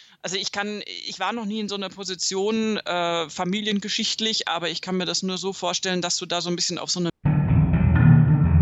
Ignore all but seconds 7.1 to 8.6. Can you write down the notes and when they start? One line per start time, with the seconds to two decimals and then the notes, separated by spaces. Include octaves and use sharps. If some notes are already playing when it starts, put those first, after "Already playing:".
7.25 D3 F#3 B3
7.47 A#1 F2 D#3
7.73 B1 E2 F#3 G3
7.98 B2 D#3 A#3 B3
8.27 D3 E3
8.43 E2 G2 E3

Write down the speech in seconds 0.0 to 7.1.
also ich kann, ich war noch nie in so einer Position äh, familiengeschichtlich, aber ich kann mir das nur so vorstellen, dass du da so ein bisschen auf so einer